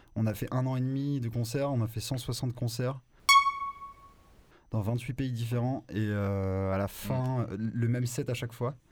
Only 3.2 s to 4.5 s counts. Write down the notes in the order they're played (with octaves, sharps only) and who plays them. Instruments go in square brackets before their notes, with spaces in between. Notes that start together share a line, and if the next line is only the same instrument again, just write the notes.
[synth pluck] C#6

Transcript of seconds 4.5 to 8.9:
dans 28 pays différents et euh, à la fin le même set à chaque fois,